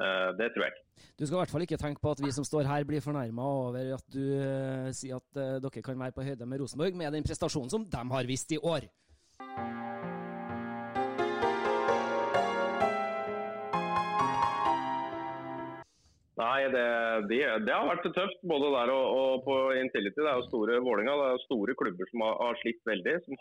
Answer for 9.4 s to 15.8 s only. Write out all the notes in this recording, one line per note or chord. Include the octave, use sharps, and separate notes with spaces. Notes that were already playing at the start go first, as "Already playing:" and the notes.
Already playing: C4 G4
A#2
F3
A#2
C4 G4
F4 G#4
E4 G4 A#4
G#4 C5
A#2 A#4 C#5
G3 C#5 F5
G#3 E5 G5
G#3
F3 G#5 C6
G#5 C6
C3 A#5 C#6
A#5
G#5 C6
E4 G5 A#5
E4
E4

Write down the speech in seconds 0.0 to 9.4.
Det tror jeg ikke. Du skal i hvert fall ikke tenke på at vi som står her blir fornærma over at du sier at dere kan være på høyde med Rosenborg med den prestasjonen som de har vist i år.